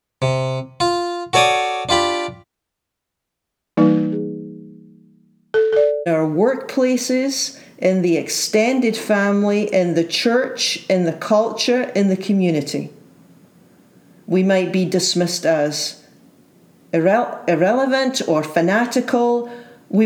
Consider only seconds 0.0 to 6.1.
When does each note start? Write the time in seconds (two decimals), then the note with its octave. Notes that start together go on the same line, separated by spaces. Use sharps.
0.22 C3
0.80 F4
1.33 F#4 A4 C#5 D5 D#6
1.89 D4 F4 G4 B5
3.77 E3 G3 A#3 D#4 B4
4.12 G#4
5.54 A4
5.73 A4 D5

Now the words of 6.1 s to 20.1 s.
our workplaces, in the extended family, in the church, in the culture, in the community. We might be dismissed as irre- irrelevant or fanatical. We